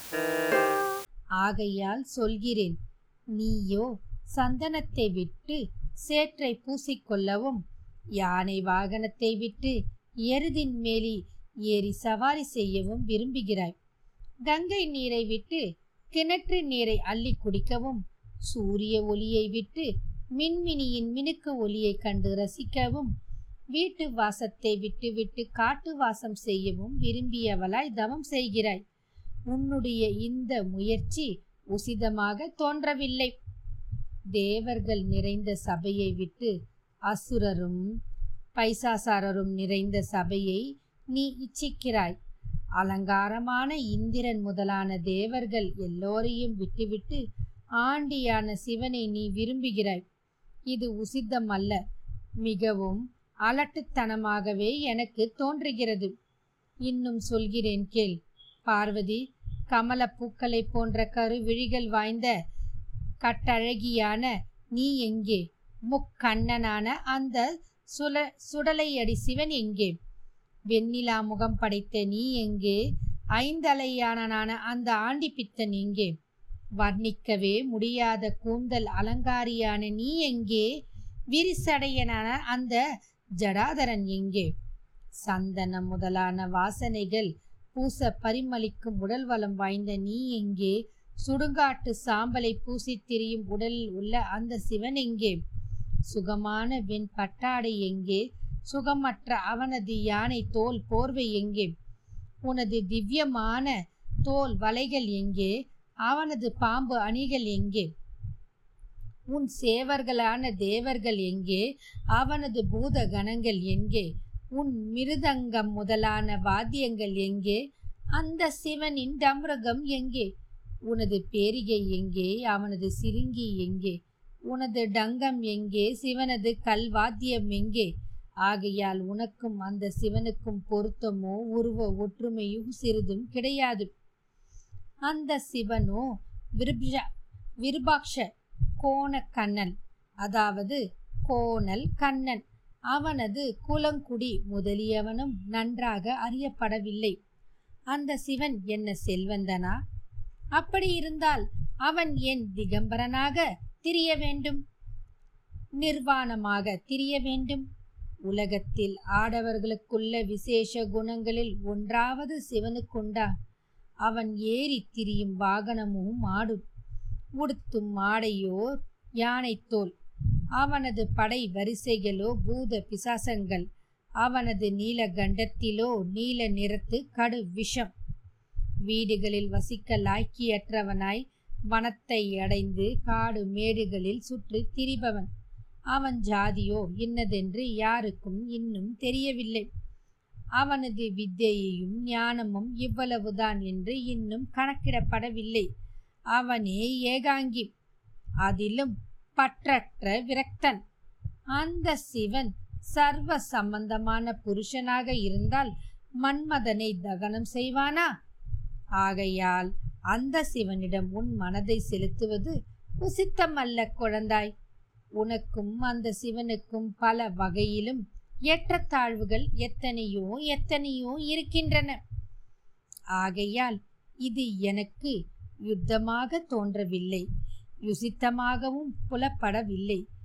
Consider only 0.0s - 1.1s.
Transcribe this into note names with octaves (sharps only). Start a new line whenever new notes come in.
D#3 E3
G4 C5